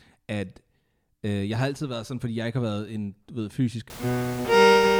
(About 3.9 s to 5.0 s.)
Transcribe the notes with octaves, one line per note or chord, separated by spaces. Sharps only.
B2
G3 A#4